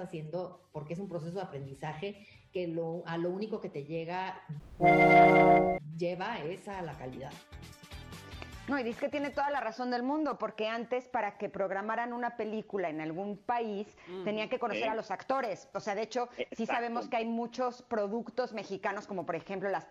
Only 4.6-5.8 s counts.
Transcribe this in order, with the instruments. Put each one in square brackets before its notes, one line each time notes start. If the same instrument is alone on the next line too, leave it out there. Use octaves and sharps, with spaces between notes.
[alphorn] D#3 [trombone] F#3 [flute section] F5